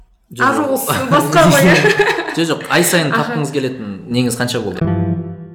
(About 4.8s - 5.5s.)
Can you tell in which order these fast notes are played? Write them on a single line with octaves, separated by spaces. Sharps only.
E3 G2 F3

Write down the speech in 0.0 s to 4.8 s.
А жоқ. ол басқа ғой. Иә жоқ. Жоқ ай сайын тапқыңыз келетін неңіз қанша болды?